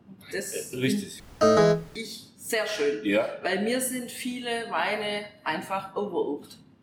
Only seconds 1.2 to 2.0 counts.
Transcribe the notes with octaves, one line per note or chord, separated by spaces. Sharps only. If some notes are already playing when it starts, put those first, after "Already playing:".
A2 D#4
E3 G#3